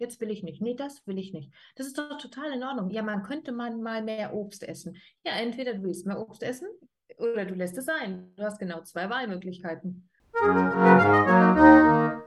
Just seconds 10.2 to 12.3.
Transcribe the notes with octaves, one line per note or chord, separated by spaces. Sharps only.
A#4
F#2 G#4
A#4
C#3 F#3 A#3 A#4
B4
G#2 F5
D#5
F#3 A#3 C#5
D#4
D#2 D#4
D#3 A#3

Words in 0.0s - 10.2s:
Jetzt will ich nicht. Nee, das will ich nicht. Das ist doch total in Ordnung. Ja, man könnte man mal mehr Obst essen. Ja, entweder du willst mehr Obst essen oder du lässt es sein. Du hast genau zwei Wahlmöglichkeiten.